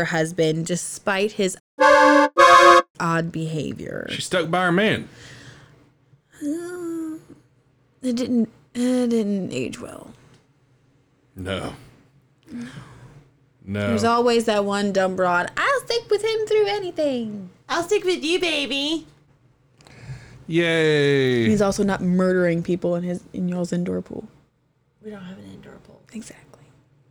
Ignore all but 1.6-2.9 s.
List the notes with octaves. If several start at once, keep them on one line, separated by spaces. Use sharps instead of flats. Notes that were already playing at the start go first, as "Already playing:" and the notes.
D4 C5 C#5
F4 C5 C#5 C#6 D#6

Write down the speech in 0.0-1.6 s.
husband despite his